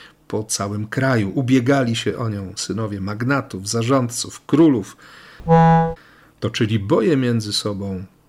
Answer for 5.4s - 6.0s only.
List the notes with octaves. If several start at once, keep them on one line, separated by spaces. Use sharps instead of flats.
E3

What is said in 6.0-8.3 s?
Toczyli boje między sobą.